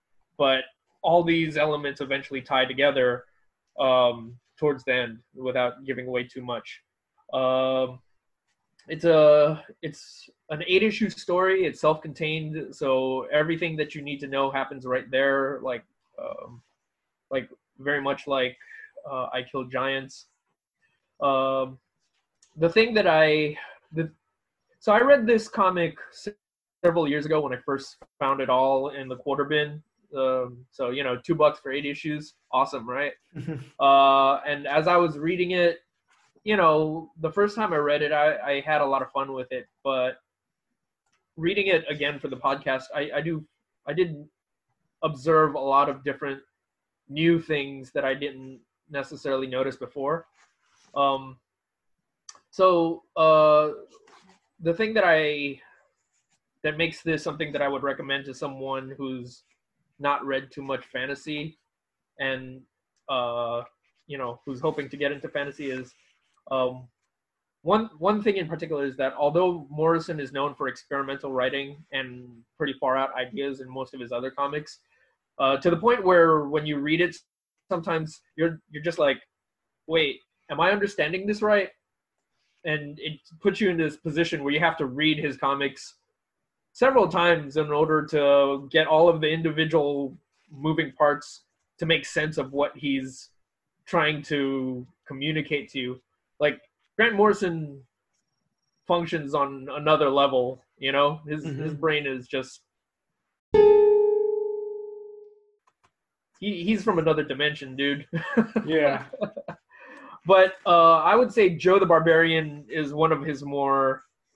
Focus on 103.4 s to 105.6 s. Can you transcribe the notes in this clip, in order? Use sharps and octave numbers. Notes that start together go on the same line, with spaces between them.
G#4 A4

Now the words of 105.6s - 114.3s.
he, he's from another dimension, dude. Yeah. But uh, I would say Joe the Barbarian is one of his more